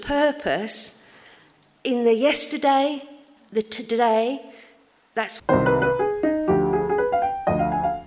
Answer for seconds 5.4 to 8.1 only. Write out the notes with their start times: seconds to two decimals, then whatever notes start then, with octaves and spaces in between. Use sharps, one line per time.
5.49 C2 C3 D#3 C5
5.66 B4
5.82 B4
5.99 G#4
6.23 D#4
6.48 D2 D3 F3 G4
6.73 G#4
6.89 G#4
6.98 B4
7.12 F5
7.22 G5
7.47 D2 D3 F3 D#5
7.59 F5
7.72 G#5
7.83 F5